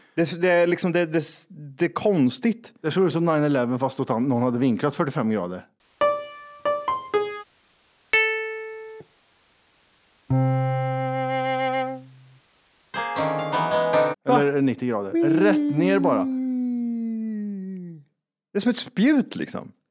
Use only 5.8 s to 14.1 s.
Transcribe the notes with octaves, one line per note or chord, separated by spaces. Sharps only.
D5
D5
C6
G#4
A4
C3 C4
A#3 G#4 C5
D3 D#3 C4 C#4
F5
E3 F#3 B3 D#4
G#3 B3
B2 D3 C4 D4 D#4